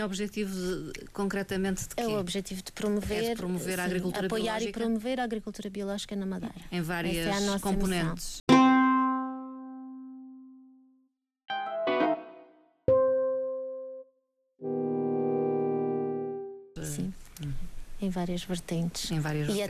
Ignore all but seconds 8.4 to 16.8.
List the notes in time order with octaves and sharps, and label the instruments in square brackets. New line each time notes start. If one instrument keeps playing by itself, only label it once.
[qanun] C4 C5
[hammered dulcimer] G#3 [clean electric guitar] G5
[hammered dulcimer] E5
[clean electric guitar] B3 F#4 B4 [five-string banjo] D4
[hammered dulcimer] E3 G#3 [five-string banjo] D#4 A4 F5
[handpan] C5
[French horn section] A#2 D#3 B3 [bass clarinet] G4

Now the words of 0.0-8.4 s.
objetivo de, concretamente de quê? É o objetivo de promover, é de promover sim, a agricultura apoiar biológica. e promover a agricultura biológica na Madeira. Em várias é componentes.